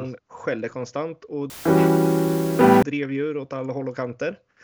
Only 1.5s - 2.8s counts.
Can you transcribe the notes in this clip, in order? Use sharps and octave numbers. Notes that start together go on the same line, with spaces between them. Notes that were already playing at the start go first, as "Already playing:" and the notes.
E3 G3 C#4 F#4
A2 G3 B3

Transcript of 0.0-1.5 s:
Mm. skällde konstant och